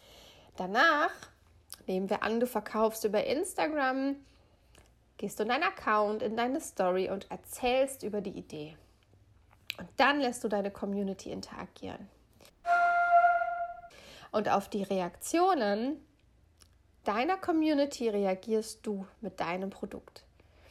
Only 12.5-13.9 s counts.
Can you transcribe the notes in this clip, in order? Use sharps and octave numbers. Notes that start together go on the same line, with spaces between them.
F5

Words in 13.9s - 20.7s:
Und auf die Reaktionen deiner Community reagierst du mit deinem Produkt.